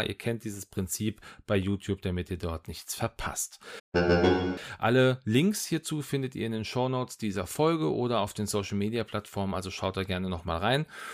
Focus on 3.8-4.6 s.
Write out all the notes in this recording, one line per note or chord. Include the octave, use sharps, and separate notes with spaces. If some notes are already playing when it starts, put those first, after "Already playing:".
F2
F2
F#2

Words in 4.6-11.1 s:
Alle Links hierzu findet ihr in den Show Notes dieser Folge oder auf den Social Media Plattformen, also schaut da gerne nochmal rein.